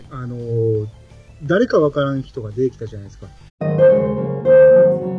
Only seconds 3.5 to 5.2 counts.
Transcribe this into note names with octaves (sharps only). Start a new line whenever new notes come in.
G#2 D#3 F#3 C4 D#5
C5
D#2 C#3 G#3 C#5
C#3 F#3 A#3
D#2 D#3 A#3 C5
G#2 D#3 F#3 C4
C#3 F#3